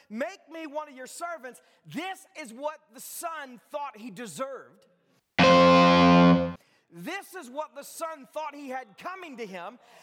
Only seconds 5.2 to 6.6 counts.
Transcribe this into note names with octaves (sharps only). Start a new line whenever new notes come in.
F2 C5